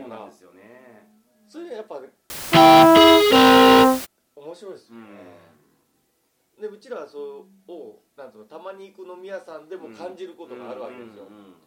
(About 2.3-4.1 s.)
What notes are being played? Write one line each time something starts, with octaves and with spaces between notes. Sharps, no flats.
D#2 E4 G5
G#4
C4 A#4 C5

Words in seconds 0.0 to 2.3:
そうなんですよね。それがやっぱ